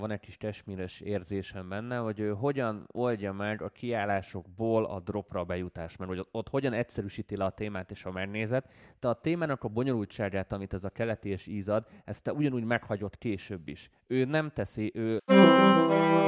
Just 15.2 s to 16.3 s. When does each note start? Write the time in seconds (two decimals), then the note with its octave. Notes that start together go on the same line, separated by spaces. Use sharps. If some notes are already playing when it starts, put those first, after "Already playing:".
15.28 G3 C4
15.43 E3
15.58 G3
15.74 E3
15.89 G3